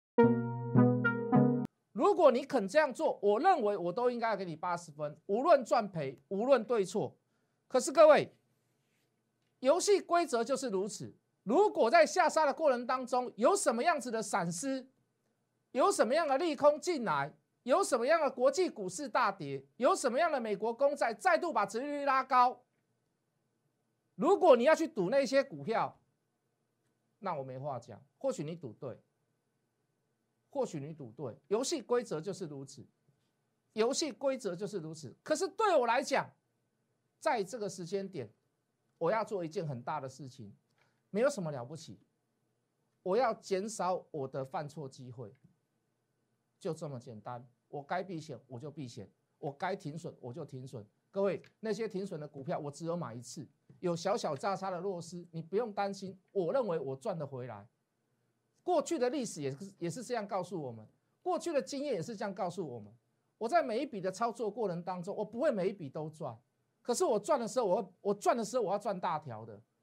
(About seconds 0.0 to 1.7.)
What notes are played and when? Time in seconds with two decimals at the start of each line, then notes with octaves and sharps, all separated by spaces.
0.18 A#3 A#4
0.23 B2
0.75 B2 G#3 B3
1.04 A#4
1.32 C#3 G#3 B3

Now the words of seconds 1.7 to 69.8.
如果你肯这样做，我认为我都应该要给你八十分，无论赚赔，无论对错。可是各位，游戏规则就是如此。如果在下杀的过程当中有什么样子的闪失，有什么样的利空进来，有什么样的国际股市大跌，有什么样的美国公债再度把殖利率拉高。如果你要去赌那些股票，那我没话讲。或许你赌对，或许你赌对，游戏规则就是如此，游戏规则就是如此。可是对我来讲，在这个时间点，我要做一件很大的事情，没有什么了不起，我要减少我的犯错机会，就这么简单。我该避险我就避险，我该停损我就停损。各位，那些停损的股票，我只有买一次，有小小炸差的弱势，你不用担心。我认为我赚得回来。过去的历史也是也是这样告诉我们，过去的经验也是这样告诉我们。我在每一笔的操作过程当中，我不会每一笔都赚，可是我赚的时候，我我赚的时候我要赚大条的，